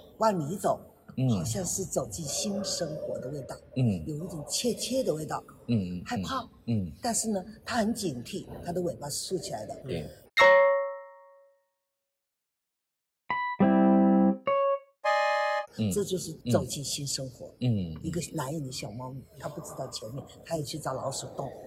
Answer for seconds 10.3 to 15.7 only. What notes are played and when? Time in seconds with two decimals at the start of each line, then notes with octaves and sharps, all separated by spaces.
10.37 C#5 A#5 C#6 E6 A#6 C7
13.30 B5
13.60 G3 C4 E4
14.47 C#5
15.05 D5 D#5 G#5 C6